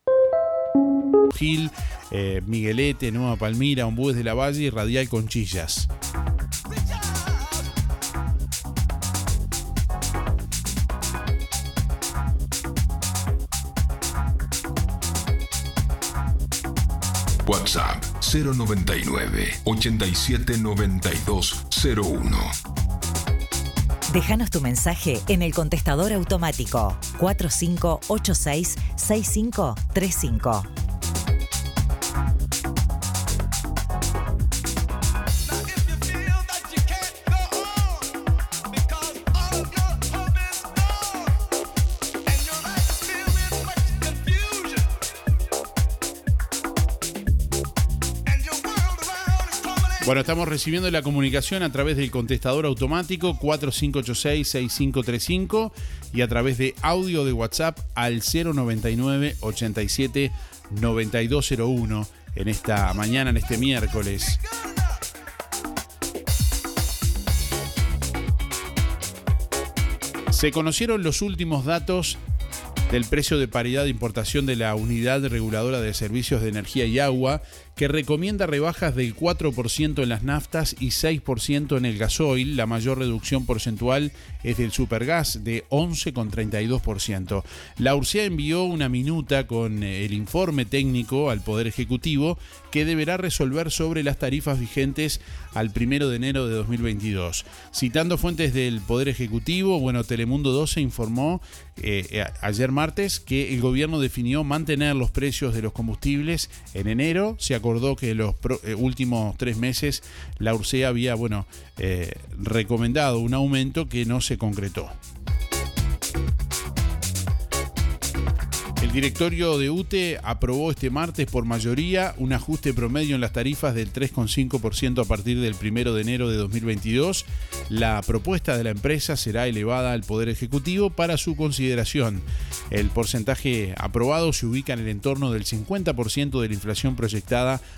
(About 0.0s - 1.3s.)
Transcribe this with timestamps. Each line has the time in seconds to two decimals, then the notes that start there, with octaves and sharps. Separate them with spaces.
0.08 C5
0.33 E5
0.75 C#4
1.14 G#4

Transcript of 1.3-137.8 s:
Gil, Miguelete, Nueva Palmira, Ombúes de la Valle y Radial Conchillas. 099 879201. Déjanos tu mensaje en el contestador automático 4586 Bueno, estamos recibiendo la comunicación a través del contestador automático 4586-6535 y a través de audio de WhatsApp al 099 87 9201 en esta mañana, en este miércoles. Se conocieron los últimos datos del precio de paridad de importación de la Unidad Reguladora de Servicios de Energía y Agua que recomienda rebajas del 4% en las naftas y 6% en el gasoil. La mayor reducción porcentual es del supergas de 11,32%. La URSEA envió una minuta con eh, el informe técnico al Poder Ejecutivo que deberá resolver sobre las tarifas vigentes al 1 de enero de 2022. Citando fuentes del Poder Ejecutivo, bueno, Telemundo 12 informó eh, eh, ayer martes que el gobierno definió mantener los precios de los combustibles en enero. Se acordó que los eh, últimos tres meses la URSEA había bueno, eh, recomendado un aumento que no se concretó. Directorio de UTE aprobó este martes por mayoría un ajuste promedio en las tarifas del 3,5% a partir del 1 de enero de 2022. La propuesta de la empresa será elevada al Poder Ejecutivo para su consideración. El porcentaje aprobado se ubica en el entorno del 50% de la inflación proyectada